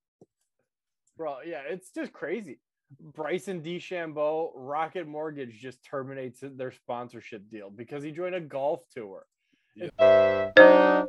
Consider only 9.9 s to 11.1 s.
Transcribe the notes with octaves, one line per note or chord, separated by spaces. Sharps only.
G2 C5 E5
F#3 D4 D#4 C5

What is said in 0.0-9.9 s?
Bro, yeah, it's just crazy. Bryson DeChambeau, Rocket Mortgage just terminates their sponsorship deal because he joined a golf tour. Yep.